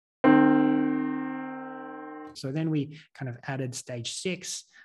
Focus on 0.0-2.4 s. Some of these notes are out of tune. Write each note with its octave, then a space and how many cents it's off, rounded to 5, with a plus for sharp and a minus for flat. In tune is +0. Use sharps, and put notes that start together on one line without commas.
D#3 -35 C4 +0